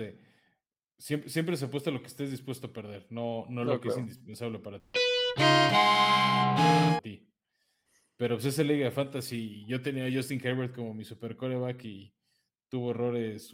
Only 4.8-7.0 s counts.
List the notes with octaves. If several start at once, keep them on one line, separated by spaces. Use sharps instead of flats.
B4
C#3 D#4 F4
C2 G#3 F#5 C6
D3 E3 A#3 G#5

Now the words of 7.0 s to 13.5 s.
ti. Pero pues esa liga de fantasy, yo tenía a Justin Herbert como mi super coreback y tuvo errores